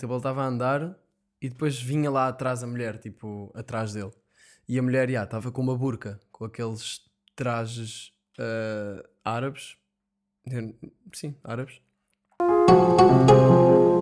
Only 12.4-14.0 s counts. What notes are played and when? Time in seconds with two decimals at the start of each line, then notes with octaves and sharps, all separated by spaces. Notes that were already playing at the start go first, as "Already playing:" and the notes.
Already playing: F4
12.49 G#4
12.68 F3 F#4
12.88 G#3
12.99 F#4
13.09 C3
13.28 C4 G#4
13.50 F3
13.69 G#3